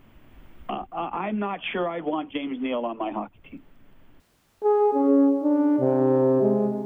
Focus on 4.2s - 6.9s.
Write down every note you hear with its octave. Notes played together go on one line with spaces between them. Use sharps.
G#4
C#4
D4
C3
G#3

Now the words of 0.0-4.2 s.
uh, I'm not sure I'd want James Neal on my hockey team.